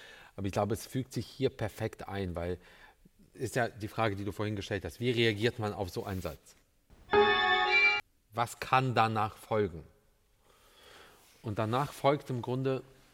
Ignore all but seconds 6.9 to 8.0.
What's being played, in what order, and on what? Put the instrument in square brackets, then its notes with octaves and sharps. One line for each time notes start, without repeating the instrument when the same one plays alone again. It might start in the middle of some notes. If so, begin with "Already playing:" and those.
[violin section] F#4 A6 [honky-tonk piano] G#4
[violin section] F6 B6 D7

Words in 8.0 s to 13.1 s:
Was kann danach folgen? Und danach folgt im Grunde,